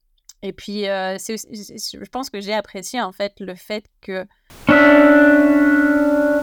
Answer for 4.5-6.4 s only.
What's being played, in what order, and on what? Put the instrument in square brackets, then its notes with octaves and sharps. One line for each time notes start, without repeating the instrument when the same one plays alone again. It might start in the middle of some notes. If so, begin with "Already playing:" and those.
[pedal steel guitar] C#4 D4 E5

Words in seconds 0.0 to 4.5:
Et puis, euh, je pense que j'ai apprécié en fait le fait que